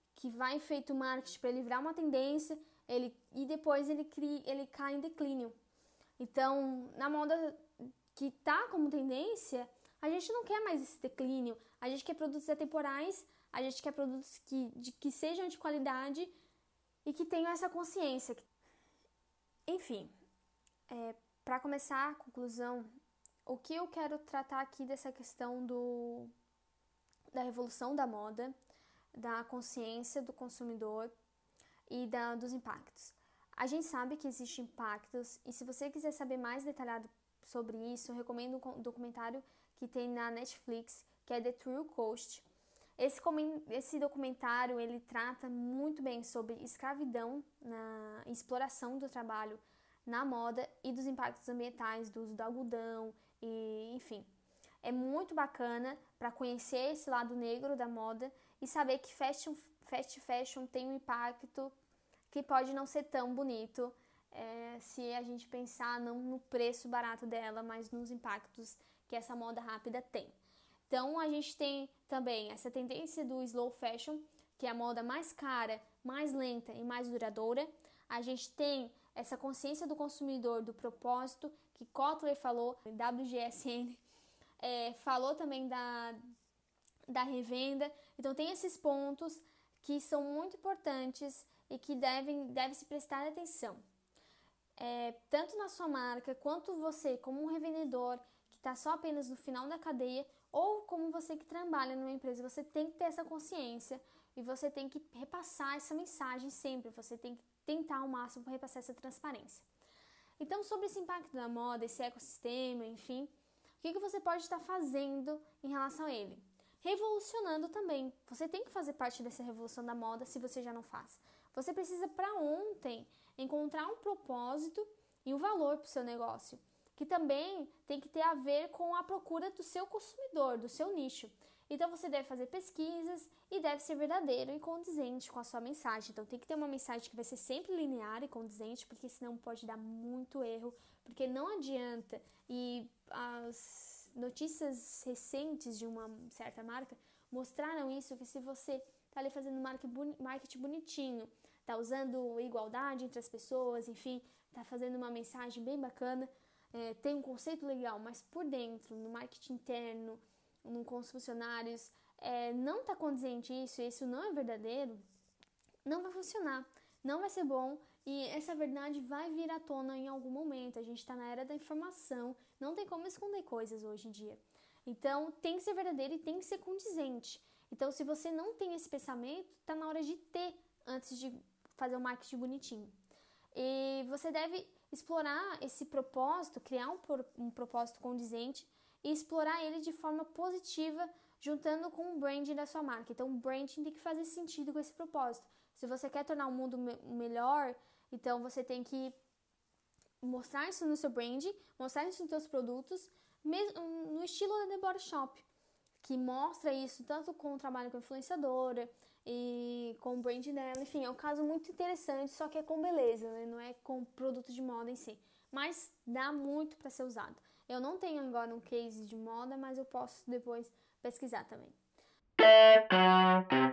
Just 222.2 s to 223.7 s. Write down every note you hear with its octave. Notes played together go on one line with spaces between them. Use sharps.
A4 E5
F#3
C3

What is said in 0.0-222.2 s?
que vai feito marketing para livrar uma tendência, ele, e depois ele, cria, ele cai em declínio. Então, na moda que tá como tendência, a gente não quer mais esse declínio, a gente quer produtos atemporais, a gente quer produtos que, de, que sejam de qualidade e que tenham essa consciência. Enfim, é, para começar a conclusão, o que eu quero tratar aqui dessa questão do, da revolução da moda, da consciência do consumidor e da, dos impactos. A gente sabe que existem impactos e se você quiser saber mais detalhado sobre isso, eu recomendo um documentário que tem na Netflix, que é The True Cost. Esse, esse documentário ele trata muito bem sobre escravidão na exploração do trabalho na moda e dos impactos ambientais do uso do algodão e enfim. É muito bacana para conhecer esse lado negro da moda e saber que fashion, fast fashion tem um impacto que pode não ser tão bonito é, se a gente pensar não no preço barato dela, mas nos impactos que essa moda rápida tem. Então a gente tem também essa tendência do slow fashion, que é a moda mais cara, mais lenta e mais duradoura. A gente tem essa consciência do consumidor do propósito que Kotler falou, WGSN é, falou também da, da revenda. Então tem esses pontos que são muito importantes e que devem deve se prestar atenção. É, tanto na sua marca quanto você como um revendedor que está só apenas no final da cadeia ou como você que trabalha numa empresa, você tem que ter essa consciência e você tem que repassar essa mensagem sempre, você tem que tentar ao máximo repassar essa transparência. Então, sobre esse impacto da moda, esse ecossistema, enfim, o que, que você pode estar fazendo em relação a ele? Revolucionando também. Você tem que fazer parte dessa revolução da moda se você já não faz. Você precisa, para ontem, encontrar um propósito e um valor para o seu negócio que também tem que ter a ver com a procura do seu consumidor, do seu nicho. Então você deve fazer pesquisas e deve ser verdadeiro e condizente com a sua mensagem. Então tem que ter uma mensagem que vai ser sempre linear e condizente, porque senão pode dar muito erro, porque não adianta e as notícias recentes de uma certa marca mostraram isso que se você tá ali fazendo marketing bonitinho, tá usando igualdade entre as pessoas, enfim, tá fazendo uma mensagem bem bacana, é, tem um conceito legal, mas por dentro, no marketing interno, no, com os funcionários, é, não está condizente isso, isso não é verdadeiro, não vai funcionar, não vai ser bom e essa verdade vai vir à tona em algum momento. A gente está na era da informação, não tem como esconder coisas hoje em dia. Então tem que ser verdadeiro e tem que ser condizente. Então, se você não tem esse pensamento, está na hora de ter antes de fazer o marketing bonitinho. E você deve explorar esse propósito, criar um, um propósito condizente e explorar ele de forma positiva, juntando com o branding da sua marca. Então, o branding tem que fazer sentido com esse propósito. Se você quer tornar o mundo me melhor, então você tem que mostrar isso no seu branding, mostrar isso nos seus produtos, mesmo no estilo da Body Shop, que mostra isso tanto com o trabalho com influenciadora, e com o brand dela. Enfim, é um caso muito interessante, só que é com beleza, né? Não é com produto de moda em si. Mas dá muito para ser usado. Eu não tenho agora um case de moda, mas eu posso depois pesquisar também.